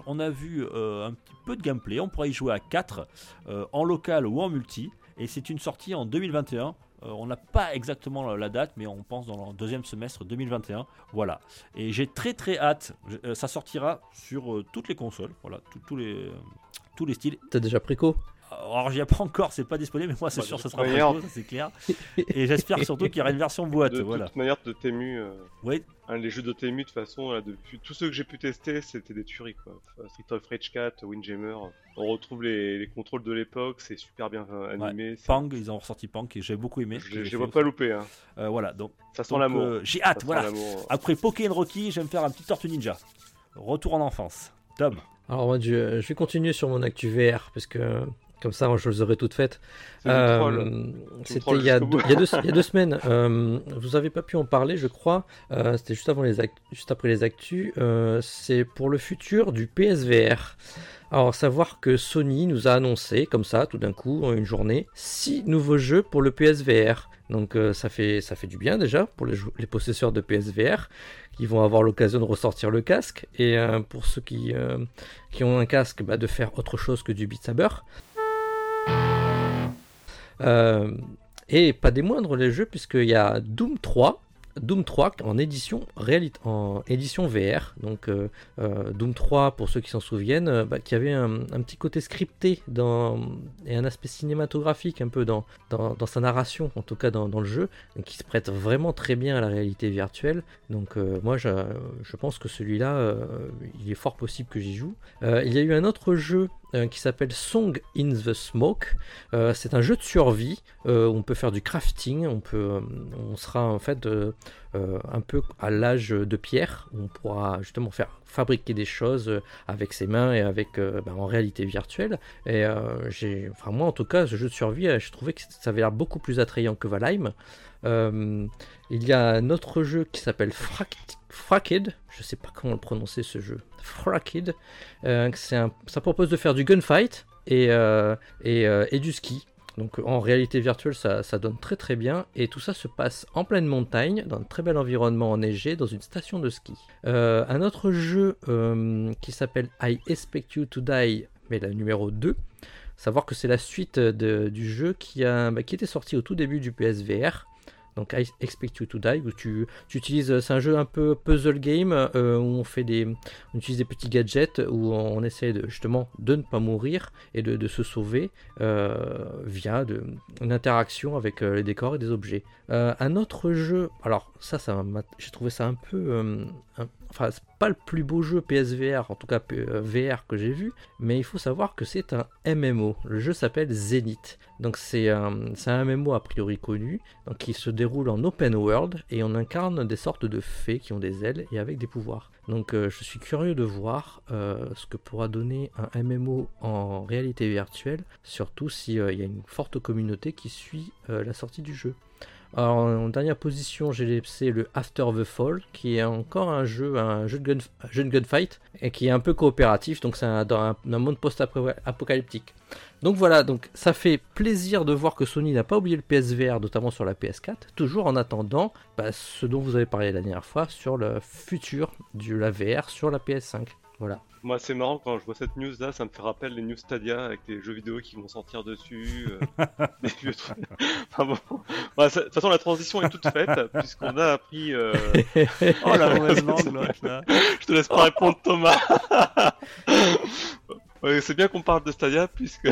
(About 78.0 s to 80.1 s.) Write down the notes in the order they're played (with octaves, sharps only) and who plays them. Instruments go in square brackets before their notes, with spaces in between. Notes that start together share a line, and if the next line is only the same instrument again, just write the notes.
[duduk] A4
[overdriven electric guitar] E2 B2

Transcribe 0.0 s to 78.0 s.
On a vu un petit peu de gameplay. On pourra y jouer à 4 euh, en local ou en multi. Et c'est une sortie en 2021. Euh, on n'a pas exactement la, date, mais on pense dans le deuxième semestre 2021. Voilà. Et j'ai très très hâte. Euh, ça sortira sur euh, toutes les consoles. Voilà, tous- les styles. T'as déjà pris co? Alors j'y ai pas encore, c'est pas disponible, mais moi c'est Bah, sûr ça sera manière- bientôt, ça c'est clair. Et j'espère surtout qu'il y aura une version boîte. de voilà. toute manière, de Temu, euh, Ouais, hein, les jeux de Temu, de toute façon, là, depuis tous ceux que j'ai pu tester, c'était des tueries, quoi. Street of Rage 4, Windjammer, on retrouve les, les contrôles de l'époque, c'est super bien euh, animé. Pang, ils ont ressorti Pang et j'ai beaucoup aimé. Je vois aussi. pas louper, hein. Euh, voilà, donc, Ça sent l'amour. euh, j'ai hâte, voilà. Après Pokémon Rocky, j'aime faire un petit Tortue Ninja. Retour en enfance. Tom. Alors moi, je, je vais continuer sur mon actu VR parce que comme ça, je les aurai toutes faites. Euh. C'était il, y a deux- il y a semaines. Euh, vous avez pas pu en parler, je crois. Euh, C'était juste avant les juste après les actus. C'est pour le futur du PSVR. Alors savoir que Sony nous a annoncé comme ça, tout d'un coup, en une journée, six nouveaux jeux pour le PSVR. Donc euh, ça fait ça fait du bien déjà pour les, les possesseurs de PSVR qui vont avoir l'occasion de ressortir le casque et euh, pour ceux qui euh, qui ont un casque, bah, de faire autre chose que du Beat Saber.